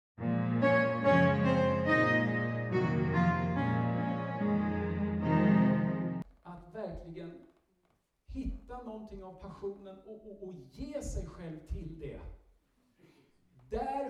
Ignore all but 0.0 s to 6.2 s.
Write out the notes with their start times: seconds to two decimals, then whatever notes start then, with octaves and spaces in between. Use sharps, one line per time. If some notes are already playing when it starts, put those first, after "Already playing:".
0.20 A#2 F3 G#3
0.62 C#4 C#5
1.03 F#2 C#3 F3 G#3 C#4 C#5
1.45 C4 C5
1.87 A#2 G#3 D#4 D#5
2.71 F2 C3 D#3 F#3 A#3 F#4
3.13 F3 F4
3.54 A#2 F3 G#3 C#4
3.96 C#4
4.39 F2 D#3 G#3
5.22 C3 D#3 F3 G#3 D#4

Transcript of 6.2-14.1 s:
att verkligen hitta någonting av passionen och, och, och ge sig själv till det. Där